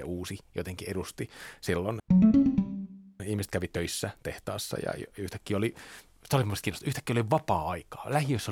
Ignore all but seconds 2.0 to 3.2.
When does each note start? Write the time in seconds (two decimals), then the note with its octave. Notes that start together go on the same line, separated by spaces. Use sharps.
2.10 F#3
2.22 A3
2.34 C#4
2.46 C4
2.58 G3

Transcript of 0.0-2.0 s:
uusi jotenkin edusti. Silloin